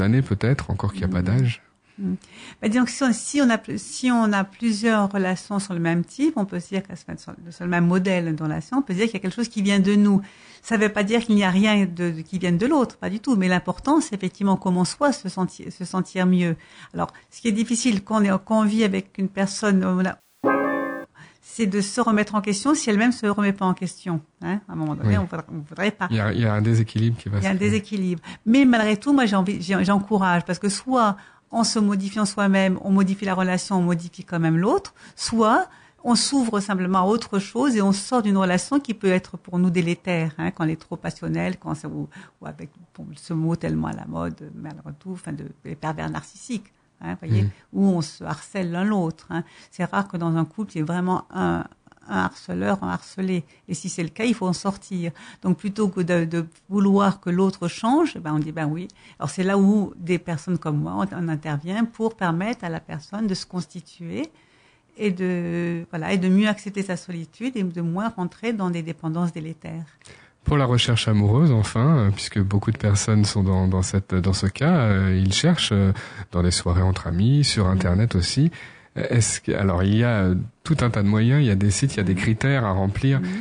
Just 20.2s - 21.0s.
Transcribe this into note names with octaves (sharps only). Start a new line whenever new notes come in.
C#4 E4 G#4 C5 C#5 G5
D5